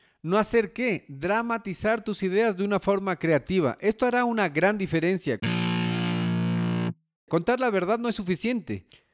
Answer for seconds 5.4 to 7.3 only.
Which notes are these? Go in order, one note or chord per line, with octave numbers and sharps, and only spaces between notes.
A#2 F3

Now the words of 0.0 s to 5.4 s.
No hacer qué? Dramatizar tus ideas de una forma creativa. Esto hará una gran diferencia.